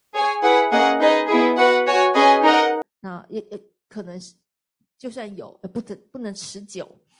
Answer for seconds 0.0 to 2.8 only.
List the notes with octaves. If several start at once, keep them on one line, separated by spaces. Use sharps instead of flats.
G#4 C#5 G#5
E4 G#4 B4 F#5
A#3 C#4 G#4 D#5 F#5
D#4 G#4 B4 D#5
B3 E4 G#4
F#4 B4 F#5
F#4 C#5 G#5
C#4 G#4 B4 D#5 G#5
D#4 A#4 D#5 F#5